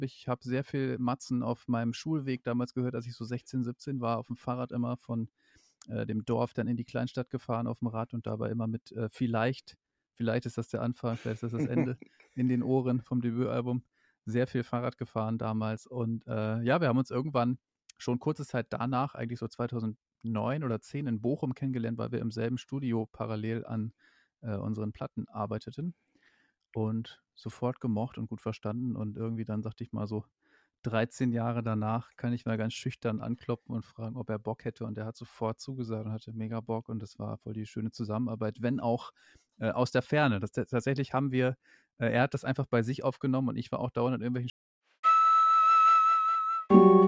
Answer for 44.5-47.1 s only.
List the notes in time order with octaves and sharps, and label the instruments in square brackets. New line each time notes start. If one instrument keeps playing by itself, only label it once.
[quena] E6
[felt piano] F#3 G3 [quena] C#6